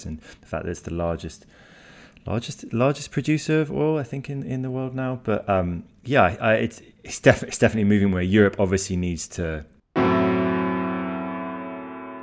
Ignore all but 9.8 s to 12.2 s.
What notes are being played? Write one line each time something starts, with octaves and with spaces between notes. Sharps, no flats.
F#2 A2 F#3 C4 E4 F#4